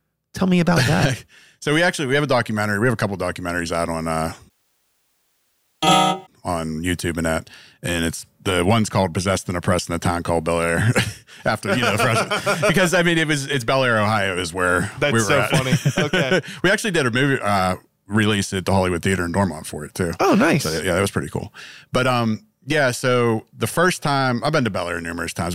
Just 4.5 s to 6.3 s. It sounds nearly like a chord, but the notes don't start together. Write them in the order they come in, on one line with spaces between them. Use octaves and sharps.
D#3 F#3 D#4